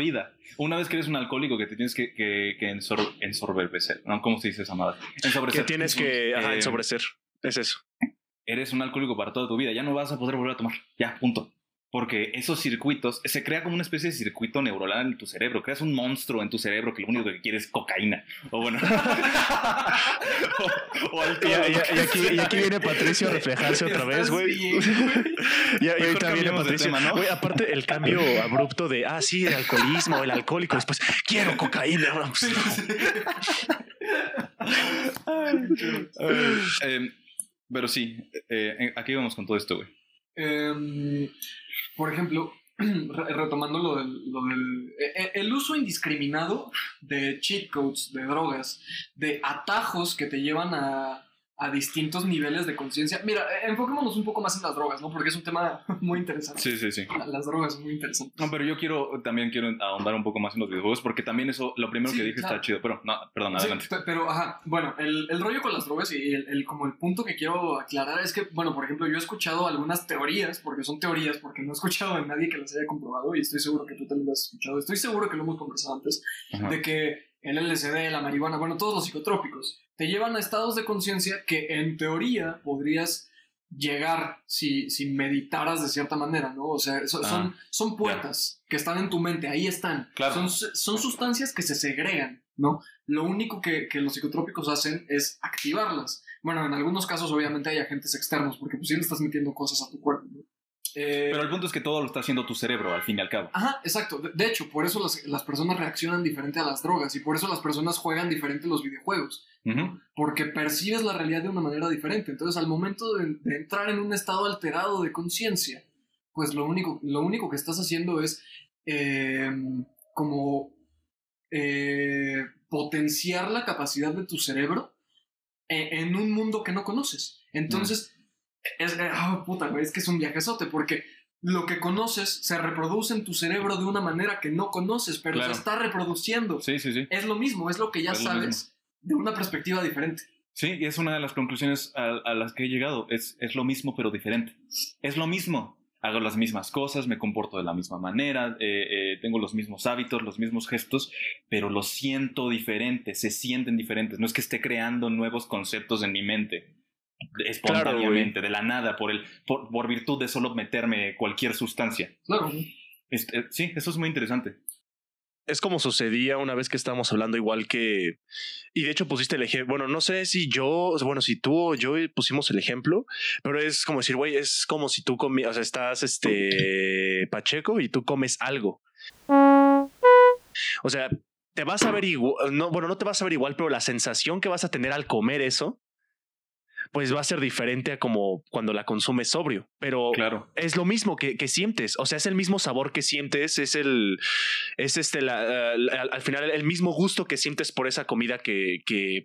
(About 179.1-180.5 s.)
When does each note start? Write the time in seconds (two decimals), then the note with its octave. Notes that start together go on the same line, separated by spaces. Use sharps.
179.30 C#4
180.04 B4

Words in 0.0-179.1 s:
vida. Una vez que eres un alcohólico que te tienes que, que, que ensor- ensorberbecer, ¿no? ¿Cómo se dice esa madre? Que Ensobrecer. tienes que ajá, Eh, ensobrecer. Es eso. Eres un alcohólico para toda tu vida, ya no vas a poder volver a tomar. Ya, punto. Porque esos circuitos, se crea como una especie de circuito neuronal en tu cerebro. Creas un monstruo en tu cerebro que lo único que quiere es cocaína. O bueno. o, o alcohol. Y, y, y, aquí, y, aquí, viene Patricio a reflejarse otra vez, güey. y, ahorita viene Patricio. Tema, ¿no? Güey, aparte el cambio abrupto de, ah, sí, el alcoholismo, el alcohólico. Después, quiero cocaína. Eh, pero sí, eh, aquí vamos con todo esto, güey. Eh, por ejemplo, retomando lo del, lo del e, e, el uso indiscriminado de cheat codes, de drogas, de atajos que te llevan a, a distintos niveles de conciencia. Mira, eh, enfoquémonos un poco más en las drogas, ¿no? Porque es un tema muy interesante. Sí, sí, sí. Las drogas son muy interesantes. No, pero yo quiero, también quiero ahondar un poco más en los videojuegos, porque también eso, lo primero que dije está chido. Pero, no, perdón, adelante. Sí, pero, ajá, bueno, el, el, rollo con las drogas y el, como el punto que quiero aclarar es que, bueno, por ejemplo, yo he escuchado algunas teorías, porque son teorías, porque no he escuchado a nadie que las haya comprobado y estoy seguro que tú también las has escuchado. Estoy seguro que lo hemos conversado antes, de que el LSD, la marihuana, bueno, todos los psicotrópicos, te llevan a estados de conciencia que en teoría podrías llegar si, si meditaras de cierta manera, ¿no? O sea, son, ah, son puertas que están en tu mente, ahí están. Son, son sustancias que se segregan, ¿no? Lo único que, que, los psicotrópicos hacen es activarlas. Bueno, en algunos casos obviamente hay agentes externos, porque pues sí le estás metiendo cosas a tu cuerpo, ¿no? Eh, Pero el punto es que todo lo está haciendo tu cerebro, al fin y al cabo. Ajá, exacto. De, hecho, por eso las, las, personas reaccionan diferente a las drogas y por eso las personas juegan diferente los videojuegos. Porque percibes la realidad de una manera diferente. Entonces, al momento de, entrar en un estado alterado de conciencia, pues lo único, lo único que estás haciendo es em, como eh, potenciar la capacidad de tu cerebro en, en, un mundo que no conoces. Entonces, es, oh, puta, güey, es que es un viajezote porque lo que conoces se reproduce en tu cerebro de una manera que no conoces, pero se está reproduciendo. Sí, sí, sí. Es lo mismo, es lo que ya sabes de una perspectiva diferente. Sí, y es una de las conclusiones a, las que he llegado. Es, es lo mismo, pero diferente. Es lo mismo. Hago las mismas cosas, me comporto de la misma manera, eh, eh, tengo los mismos hábitos, los mismos gestos, pero lo siento diferente, se sienten diferentes. No es que esté creando nuevos conceptos en mi mente espontáneamente, de la nada, por, el, por, virtud de solo meterme cualquier sustancia. Claro. Este, sí, eso es muy interesante. Es como sucedía una vez que estábamos hablando igual que... Y de hecho pusiste el ejemplo, bueno, no sé si yo, bueno, si tú o yo pusimos el ejemplo, pero es como decir, güey, es como si tú comías, o sea, estás este Pacheco y tú comes algo.